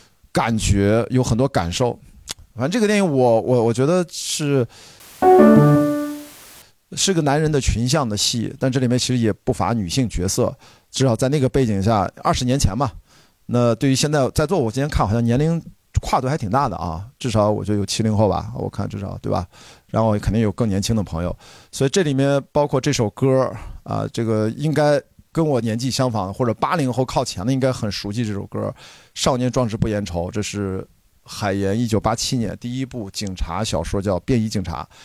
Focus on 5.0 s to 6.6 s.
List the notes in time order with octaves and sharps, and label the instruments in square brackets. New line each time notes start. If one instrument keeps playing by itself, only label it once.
[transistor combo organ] C#4 [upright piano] F#4
[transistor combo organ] A3 [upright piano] D4
[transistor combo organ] D3 [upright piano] D4